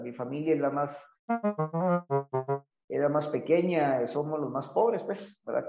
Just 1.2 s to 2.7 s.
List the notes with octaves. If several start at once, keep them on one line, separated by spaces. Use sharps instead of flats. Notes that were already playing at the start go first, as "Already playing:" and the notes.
A#3
G#3
D#3
E3
F#3
F3
C#3
C3
C#3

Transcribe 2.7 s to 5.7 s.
es más pequeña, somos los más pobres, pues, ¿verdad?